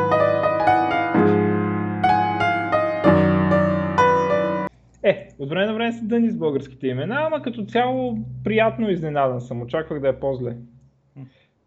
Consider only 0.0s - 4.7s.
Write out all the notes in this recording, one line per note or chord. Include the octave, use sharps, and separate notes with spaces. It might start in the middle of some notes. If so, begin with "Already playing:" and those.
Already playing: G#2 D#3 F#3 B4
D#5
D5
D#5
G#5
F#5
F5
G#2 F3 G#3
F#5
G#5
F5
D#5
F#2 D#3 F#3 D5
D5
B4
D5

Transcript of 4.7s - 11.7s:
Е, от време на време се дъни с българските имена, ама като цяло приятно изненадан съм, очаквах да е по-зле.